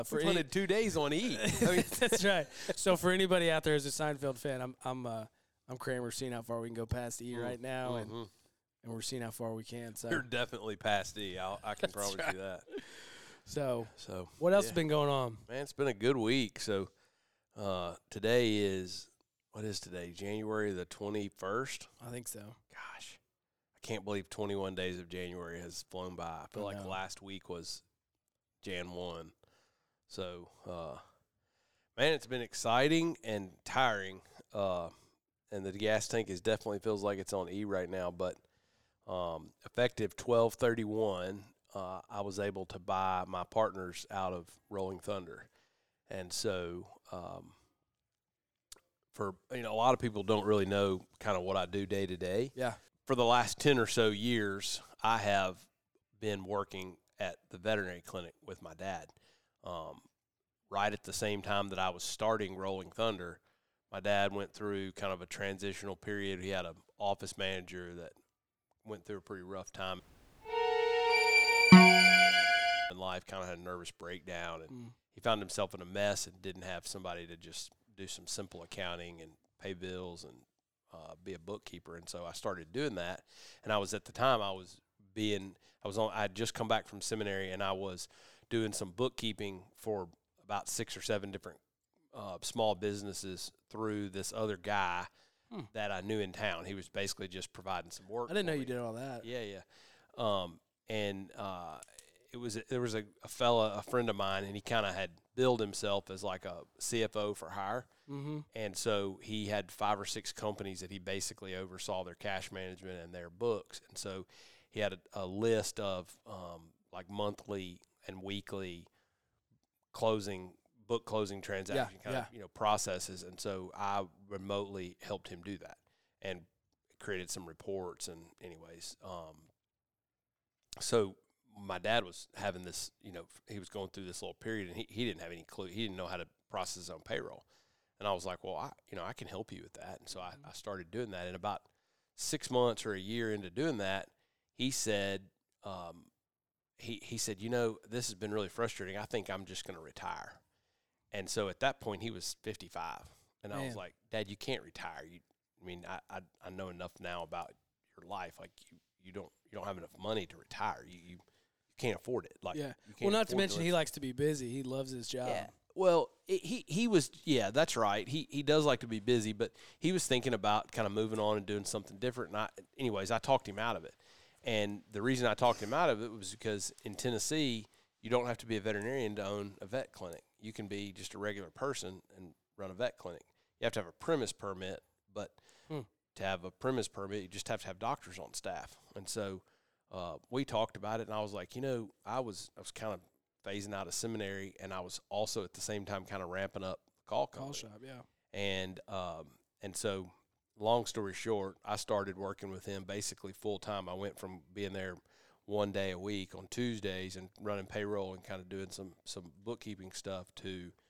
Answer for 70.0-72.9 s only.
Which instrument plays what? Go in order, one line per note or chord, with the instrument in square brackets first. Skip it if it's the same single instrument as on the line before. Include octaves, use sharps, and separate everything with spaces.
[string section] A4 A#4 F#5
[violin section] D7
[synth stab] F#3 [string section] F5 F#6 G#6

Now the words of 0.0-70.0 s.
for any, two days on E. I mean, That's right. So for anybody out there who's a Seinfeld fan, I'm I'm uh, I'm Kramer We're seeing how far we can go past E right now, and, mhm. and we're seeing how far we can. So you're definitely past E. I'll, I can probably right. you that. so So what else yeah. has been going on? Man, it's been a good week. So uh, today is what is today? January the twenty first. I think so. Gosh, can't believe twenty one days of January has flown by. I feel I like last week was Jan one. So uh, man, it's been exciting and tiring. Uh, and the gas tank is definitely feels like it's on E right now. But um, effective twelve thirty one, uh, I was able to buy my partners out of Rolling Thunder, and so um, for you know a lot of people don't really know kind of what I do day to day. Yeah. For the last ten or so years, I have been working at the veterinary clinic with my dad. Um, right at the same time that I was starting Rolling Thunder, my dad went through kind of a transitional period. He had an office manager that went through a pretty rough time